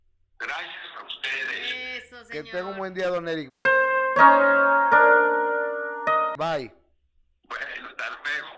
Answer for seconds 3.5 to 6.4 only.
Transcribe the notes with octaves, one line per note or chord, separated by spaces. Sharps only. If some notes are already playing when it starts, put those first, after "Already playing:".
C5
C#4 D#4 C5 C#5
D4 A#4
D#5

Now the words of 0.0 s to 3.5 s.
Gracias a ustedes. Eso, Que señor. tenga un buen día, don Eric.